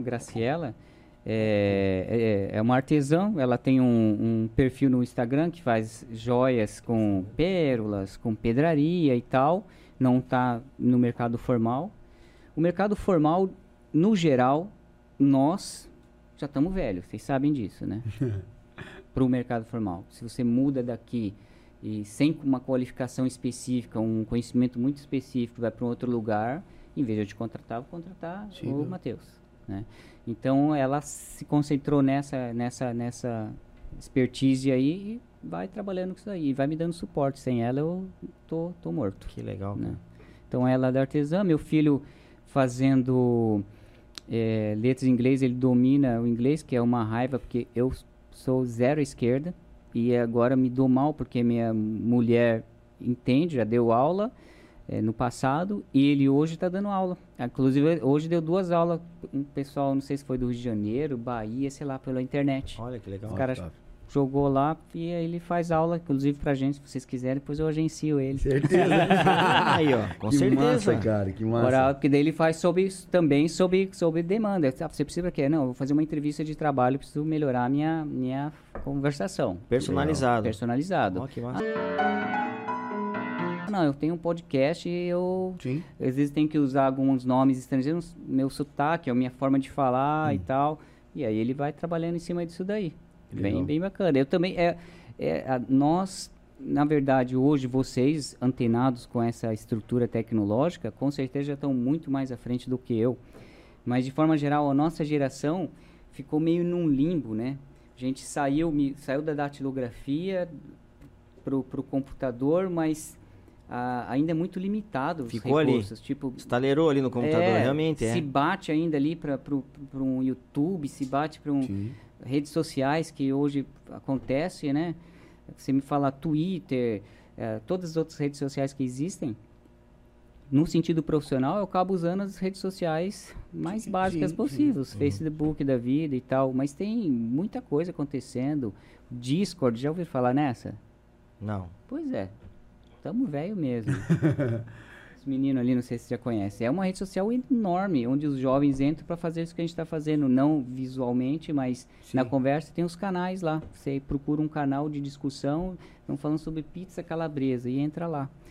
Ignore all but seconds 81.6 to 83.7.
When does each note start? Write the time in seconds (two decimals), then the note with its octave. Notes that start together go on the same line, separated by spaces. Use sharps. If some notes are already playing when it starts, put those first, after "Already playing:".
Already playing: A3 D5
81.75 F#2
81.98 G#3 F#5
82.21 B1
82.33 G#5
82.44 A2
82.67 B1 B5
82.91 G#3
83.14 B1
83.38 F3